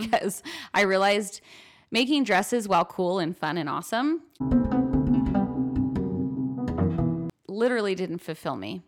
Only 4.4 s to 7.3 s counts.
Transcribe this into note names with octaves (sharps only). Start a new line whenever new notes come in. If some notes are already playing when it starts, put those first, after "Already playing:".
Already playing: D2 C3
B3 C4
A3
C3 B3
D2 C4
B3
C3 A3
F#3
G3 B3
C3
G2 C3
F#2 G3
C3
C3
B3
E2
F#2 E3
B2 E3